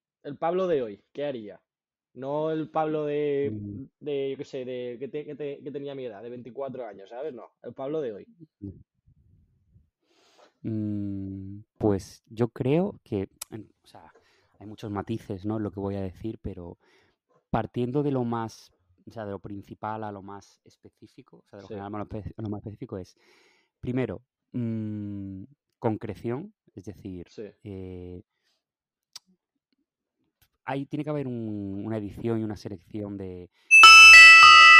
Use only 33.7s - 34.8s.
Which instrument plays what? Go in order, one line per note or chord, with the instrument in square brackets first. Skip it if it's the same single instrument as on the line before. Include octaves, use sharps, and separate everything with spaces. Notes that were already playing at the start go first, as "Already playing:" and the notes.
Already playing: [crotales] E7
E6
B6
D#6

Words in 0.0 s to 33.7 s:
el Pablo de hoy? ¿Qué haría? No el Pablo de, mm. de yo qué sé, de que, tenía mi edad, de 24 años, ¿sabes? No, el Pablo de hoy. Mm, pues yo creo que, o sea, hay muchos matices, ¿no? En lo que voy a decir, pero partiendo de lo más o sea, de lo principal a lo más específico, o sea, de lo general a lo, más específico es, primero, mmm, concreción, es decir, eh, hay, tiene que haber una edición y una selección de